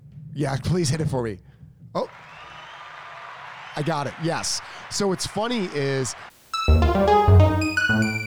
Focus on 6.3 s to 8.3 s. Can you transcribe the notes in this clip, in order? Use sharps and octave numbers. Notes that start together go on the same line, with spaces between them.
E6
D#2
F4
G3
G#4
F#2
D#4
D#7
F#6
A2
D7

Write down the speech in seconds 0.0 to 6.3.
Yeah, please hit it for me. Oh, I got it. Yes. So what's funny is